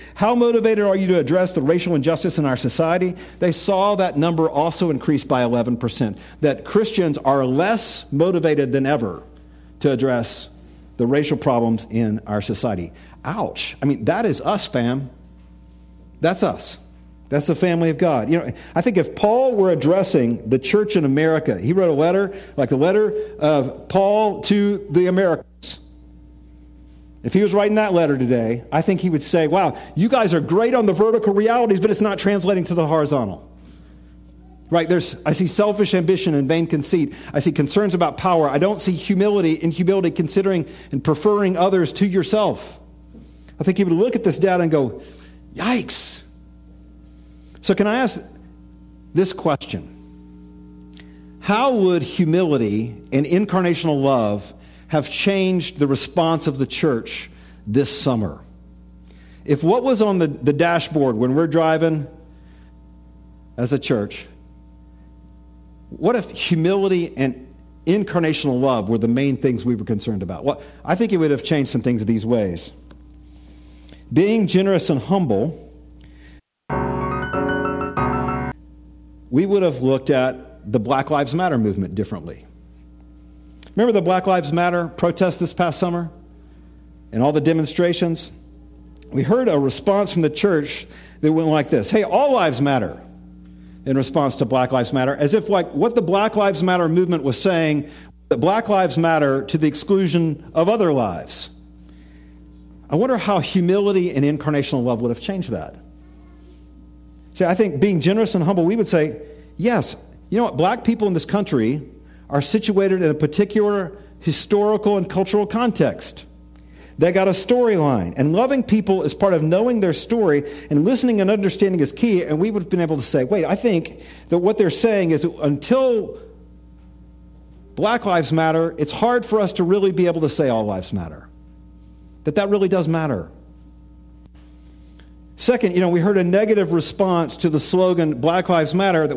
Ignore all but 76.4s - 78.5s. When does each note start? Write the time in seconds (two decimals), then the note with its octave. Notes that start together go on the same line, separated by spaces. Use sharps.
76.70 C#2 B2 F#3
77.01 C#6
77.11 D#6
77.22 F#6
77.33 E2 C#3 F#3 E6
77.49 F#6
77.65 E6
77.81 E6
77.97 C#2 B2 F#3 D#6
78.13 E6
78.28 E6